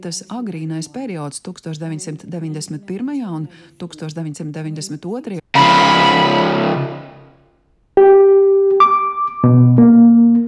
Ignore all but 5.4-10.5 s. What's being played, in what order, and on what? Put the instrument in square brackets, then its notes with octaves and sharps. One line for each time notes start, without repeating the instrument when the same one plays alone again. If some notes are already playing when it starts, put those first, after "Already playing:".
[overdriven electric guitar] C#3 F3 [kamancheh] B5
[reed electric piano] G4
D6
B2
A#3